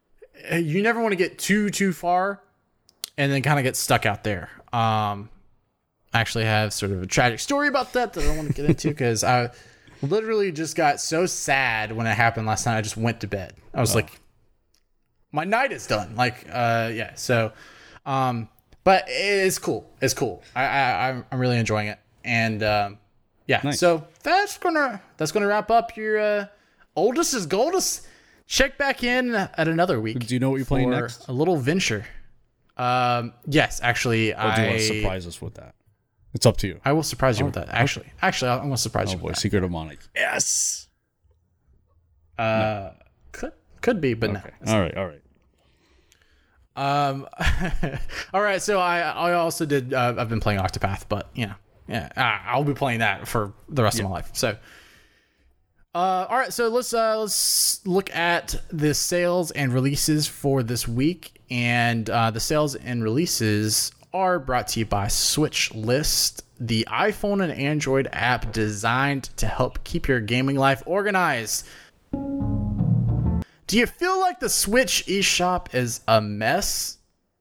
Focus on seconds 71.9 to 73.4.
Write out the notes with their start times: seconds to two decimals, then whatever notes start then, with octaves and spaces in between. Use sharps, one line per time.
72.13 C#4
72.40 F1 A2 G#3
72.78 A#2 D#3 F3 F#3
73.07 B1 A#2 D3
73.23 D#2 F3 F#3 A3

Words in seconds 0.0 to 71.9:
you never want to get too too far, and then kind of get stuck out there. Um, I actually have sort of a tragic story about that that I don't want to get into because I literally just got so sad when it happened last night. I just went to bed. I was like, my night is done. Like, uh, yeah. So, um, but it's cool. It's cool. I, I I'm- I'm really enjoying it, and um, yeah. Nice. So that's gonna that's gonna wrap up your uh, oldest is goldest. Check back in at another week. Do you know what you're playing next? A little venture. Um, yes, actually, Or do you I want to surprise us with that? It's up to you. I will surprise you with that. Actually, actually, I'm gonna surprise Oh you. boy, With Secret of Mana. Yes. that. Uh, could could be, but Okay. All right, all right. Um, all right. So I I also did. Uh, I've been playing Octopath, but you know, yeah, I- I'll be playing that for the rest of my life. So. Uh, all right, so let's uh, let's look at the sales and releases for this week, and uh, the sales and releases are brought to you by Switch List, the iPhone and Android app designed to help keep your gaming life organized.